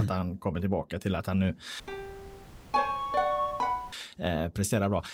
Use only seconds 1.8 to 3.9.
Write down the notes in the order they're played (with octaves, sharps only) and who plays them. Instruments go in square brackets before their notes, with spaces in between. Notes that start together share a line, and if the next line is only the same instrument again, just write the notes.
[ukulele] G4
[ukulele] C5 C#5 G#5 [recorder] C#6
[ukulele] D5 F#5
F#5 B5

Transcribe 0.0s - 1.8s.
att han kommer tillbaka till att han nu